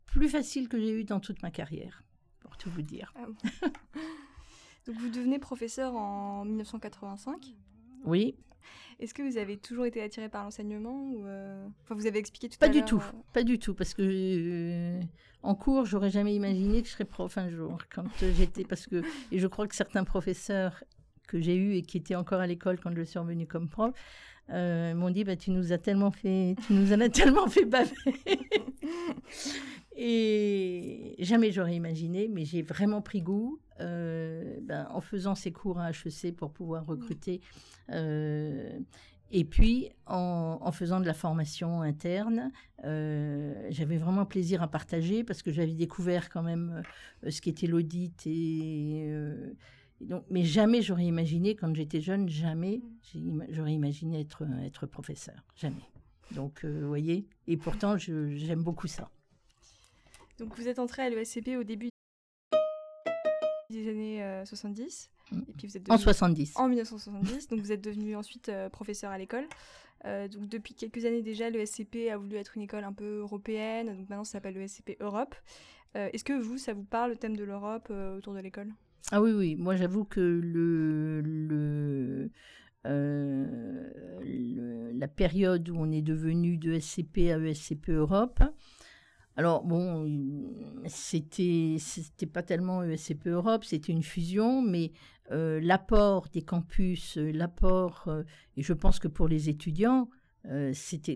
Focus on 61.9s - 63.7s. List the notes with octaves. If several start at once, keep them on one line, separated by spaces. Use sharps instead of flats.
D#5
E5
D#5
D#5